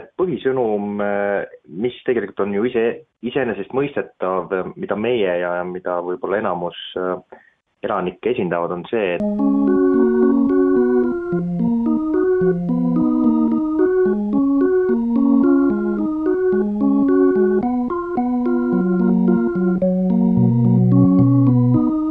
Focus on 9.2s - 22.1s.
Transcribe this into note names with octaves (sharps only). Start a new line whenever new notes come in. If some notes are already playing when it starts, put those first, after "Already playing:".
Already playing: G#3
C#4
F#4
A#3
C#4
F#4
B3
F4
F3
A#3
D#4
F#4
F3
B3
D#4
A#3
D#4
F#4
G#3
C#4
F#4
A#3
C#4
F4
G#3
D#4
F#4
G#3
C#4
F#4
G#3
B3
F4
B3
F4
F#3
A#3
F4
F#3
F#3
A#3
B2
F#3
C#4
B2
B3
D#4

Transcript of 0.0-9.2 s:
et põhisõnum, mis tegelikult on ju ise, iseenesestmõistetav, mida meie ja mida võib-olla enamus äh, elanikke esindavad, on see,